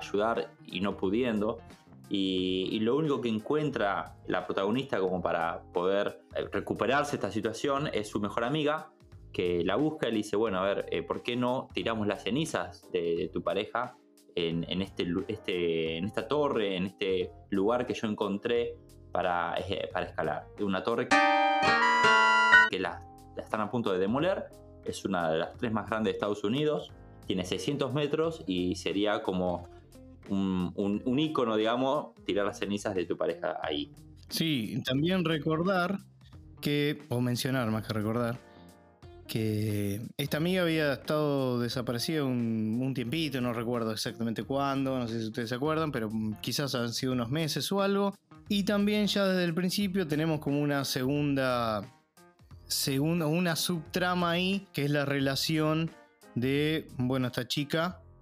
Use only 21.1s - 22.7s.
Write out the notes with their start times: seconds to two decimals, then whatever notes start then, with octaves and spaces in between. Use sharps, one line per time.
21.11 D4 D#4 D5 G5
21.63 A#3 C#5 D#5
21.81 B5
22.03 A3 F6
22.52 F#6 A#6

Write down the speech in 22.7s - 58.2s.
que la la están a punto de demoler. Es una de las tres más grandes de Estados Unidos. Tiene 600 metros y sería como un, un, ícono, digamos, tirar las cenizas de tu pareja ahí. Sí, también recordar que, o mencionar más que recordar, que esta amiga había estado desaparecida un, un, tiempito, no recuerdo exactamente cuándo, no sé si ustedes se acuerdan, pero quizás han sido unos meses o algo. Y también ya desde el principio tenemos como una segunda segundo, una subtrama ahí, que es la relación de, bueno, esta chica